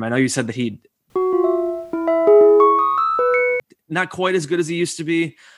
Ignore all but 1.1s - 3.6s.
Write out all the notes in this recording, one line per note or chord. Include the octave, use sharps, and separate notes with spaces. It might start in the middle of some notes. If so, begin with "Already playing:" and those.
F#4
F4
E5
E4
E5
G#4
E4
C#6
D#6
E6
B4
C#7